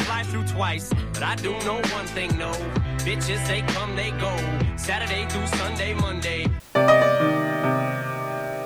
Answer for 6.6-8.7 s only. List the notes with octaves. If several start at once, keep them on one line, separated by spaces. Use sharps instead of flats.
C3 D5
D#5
D5
D#3
C3